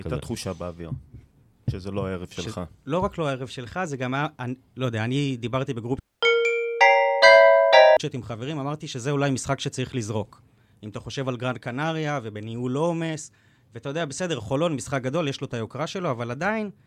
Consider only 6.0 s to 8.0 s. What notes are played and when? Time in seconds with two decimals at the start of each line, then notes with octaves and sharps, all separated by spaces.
6.22 A#4 C#7
6.45 D7
6.81 C#5 G5 A#5 B6 C7
7.22 C#5 E5 B5 G6 B6 C7
7.73 C5 D#5 G5 A#5 G#6 B6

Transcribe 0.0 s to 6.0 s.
הייתה תחושה באוויר, שזה לא הערב שלך. לא רק לא הערב שלך, זה גם היה, אני, לא יודע, אני דיברתי ב group